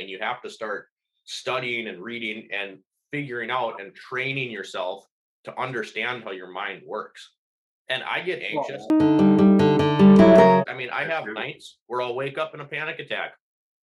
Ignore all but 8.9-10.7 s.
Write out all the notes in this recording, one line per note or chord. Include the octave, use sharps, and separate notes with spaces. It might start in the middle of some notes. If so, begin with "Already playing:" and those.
Already playing: D#4
D3
G3
G3
D3
D3
G3
F#3 E4
C#3 A#4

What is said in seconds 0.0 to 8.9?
and you have to start studying and reading and figuring out and training yourself to understand how your mind works. And I get anxious.